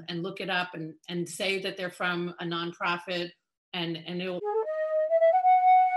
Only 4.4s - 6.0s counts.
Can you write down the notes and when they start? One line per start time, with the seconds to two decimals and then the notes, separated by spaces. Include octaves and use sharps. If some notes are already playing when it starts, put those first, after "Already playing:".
4.41 G#4
4.53 A4
4.65 D#5
5.10 E5
5.20 E5
5.32 F#5
5.43 F#5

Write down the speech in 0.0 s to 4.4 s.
and look it up and and say that they're from a nonprofit and and it will